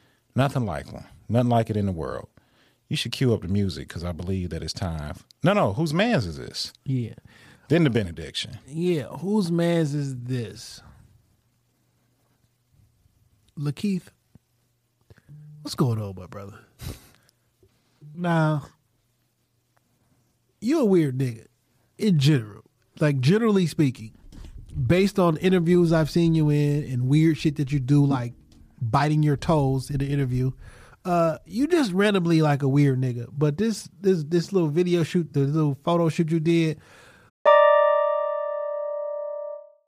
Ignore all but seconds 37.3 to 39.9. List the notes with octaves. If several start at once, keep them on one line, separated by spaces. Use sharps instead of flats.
D5 D#5 A#5 D6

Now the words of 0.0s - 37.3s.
Nothing like one. Nothing like it in the world. You should cue up the music because I believe that it's time. No, no. Whose man's is this? Yeah. Then the benediction. Yeah, whose man's is this? LaKeith, what's going on, my brother? Now, you a weird nigga in general. Like generally speaking, based on interviews I've seen you in and weird shit that you do, like biting your toes in an interview. Uh, you just randomly like a weird nigga. But this this this little video shoot, the little photo shoot you did